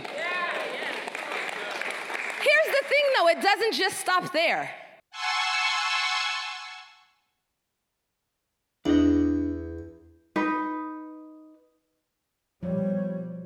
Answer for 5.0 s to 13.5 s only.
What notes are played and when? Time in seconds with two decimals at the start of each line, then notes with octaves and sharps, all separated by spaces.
5.10 F#5 G#5 A5 C6 C#6 E6
8.86 E2 D4 D#5
10.36 D#4 B4
12.63 B2 F3 G3 C#5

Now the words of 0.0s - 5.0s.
Here's the thing though, it doesn't just stop there.